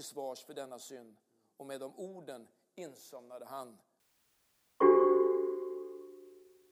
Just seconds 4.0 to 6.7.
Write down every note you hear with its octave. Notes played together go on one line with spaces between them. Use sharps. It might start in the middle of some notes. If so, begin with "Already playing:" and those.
D4 F#4 G4 A4 C5 C#6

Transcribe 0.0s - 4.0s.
svars för denna synd. Och med de orden insomnade han.